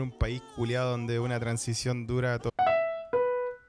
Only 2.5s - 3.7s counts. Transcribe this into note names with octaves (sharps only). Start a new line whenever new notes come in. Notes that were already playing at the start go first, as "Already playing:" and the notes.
F#5
E5
B4